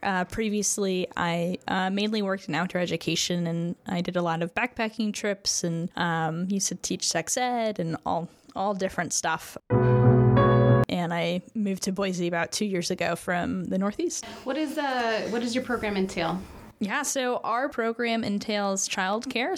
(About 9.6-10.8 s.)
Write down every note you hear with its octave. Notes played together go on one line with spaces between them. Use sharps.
B1 B2 G#3 B3 B4
B1 B2 G#3 B3
B1 B2 G#3 B3 C#5
B2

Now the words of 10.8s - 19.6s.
And I moved to Boise about two years ago from the Northeast. What is uh what does your program entail? Yeah, so our program entails childcare.